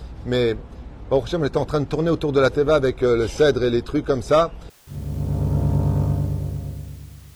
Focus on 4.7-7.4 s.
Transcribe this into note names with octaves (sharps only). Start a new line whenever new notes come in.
G1 C#2